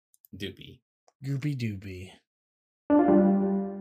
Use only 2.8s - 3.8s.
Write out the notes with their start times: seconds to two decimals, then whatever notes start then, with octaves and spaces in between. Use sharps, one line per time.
2.90 D4
2.99 F4
3.08 G3